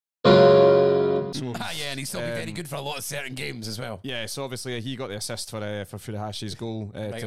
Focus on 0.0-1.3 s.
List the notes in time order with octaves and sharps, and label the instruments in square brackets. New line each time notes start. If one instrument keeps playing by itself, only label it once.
[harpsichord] C#2 F#2 C#3 F#3 F4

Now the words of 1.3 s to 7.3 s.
So ah, yeah, and he's still been very Um, good for a lot of certain games as well. Yeah, so obviously he got the assist for uh, for Furuhashi's goal uh, Right to,